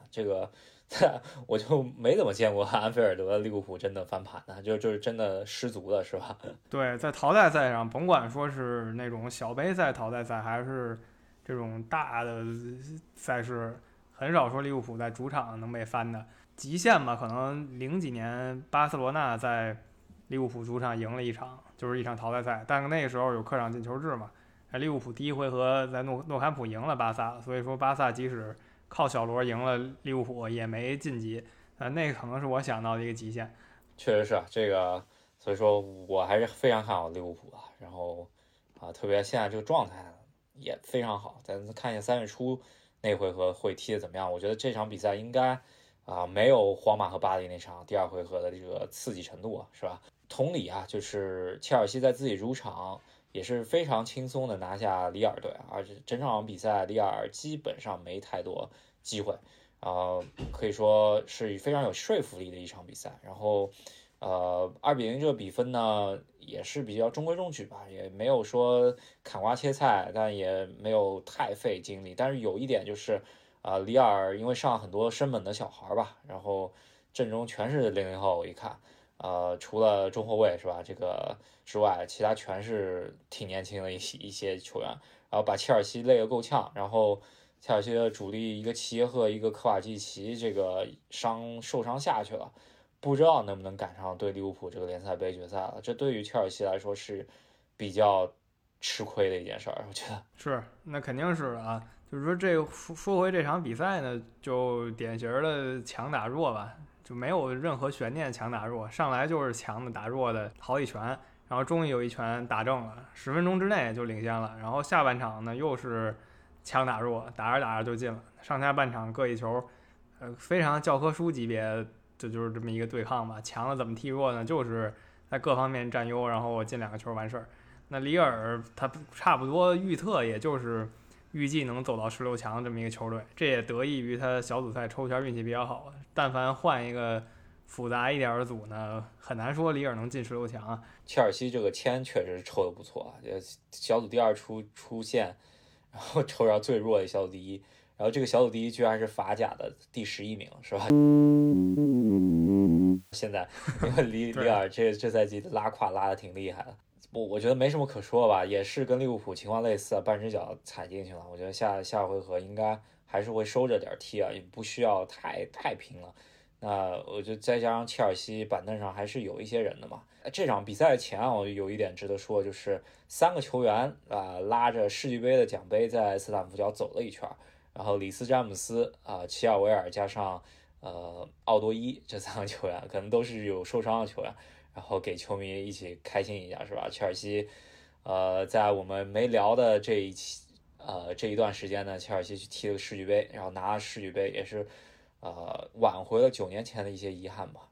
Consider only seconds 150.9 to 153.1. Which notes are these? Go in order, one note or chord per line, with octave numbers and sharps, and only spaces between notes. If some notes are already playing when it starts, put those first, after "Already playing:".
Already playing: D3
F#2
D3
C#3
B2
A2
G2
F#2
E2
G2
E2
F#2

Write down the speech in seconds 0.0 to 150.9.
这个，我就没怎么见过安菲尔德利物浦真的翻盘的，就就是真的失足了，是吧？对，在淘汰赛上，甭管说是那种小杯赛淘汰赛，还是这种大的赛事，很少说利物浦在主场能被翻的。极限吧，可能零几年巴塞罗那在利物浦主场赢了一场，就是一场淘汰赛，但那个时候有客场进球制嘛。利物浦第一回合在诺诺坎普赢了巴萨，所以说巴萨即使靠小罗赢了利物浦也没晋级，呃，那可能是我想到的一个极限。确实是这个，所以说我还是非常看好利物浦啊。然后啊，特别现在这个状态也非常好，咱看一下三月初那回合会踢的怎么样。我觉得这场比赛应该啊没有皇马和巴黎那场第二回合的这个刺激程度啊，是吧？同理啊，就是切尔西在自己主场。也是非常轻松的拿下里尔队，而且整场比赛里尔基本上没太多机会，啊，可以说是非常有说服力的一场比赛。然后，呃，二比零这个比分呢，也是比较中规中矩吧，也没有说砍瓜切菜，但也没有太费精力。但是有一点就是，啊，里尔因为上很多升本的小孩吧，然后阵中全是零零后，我一看。呃，除了中后卫是吧？这个之外，其他全是挺年轻的一些一些球员。然后把切尔西累得够呛。然后切尔西的主力一个齐耶赫，一个科瓦基奇，这个伤受伤下去了，不知道能不能赶上对利物浦这个联赛杯决赛了。这对于切尔西来说是比较吃亏的一件事儿，我觉得 是。那肯定是啊。就是说，这说说回这场比赛呢，就典型的强打弱吧。就没有任何悬念，强打弱，上来就是强的打弱的好几拳，然后终于有一拳打正了，十分钟之内就领先了。然后下半场呢，又是强打弱，打着打着就进了。上下半场各一球，呃，非常教科书级别，这就是这么一个对抗吧。强了怎么踢弱呢？就是在各方面占优，然后我进两个球完事儿。那里尔他差不多预测也就是预计能走到十六强这么一个球队，这也得益于他小组赛抽签运气比较好。但凡换一个复杂一点的组呢，很难说里尔能进十六强。切尔西这个签确实抽的不错啊，小组第二出出线。然后抽着最弱的小组第一，然后这个小组第一居然是法甲的第十一名，是吧？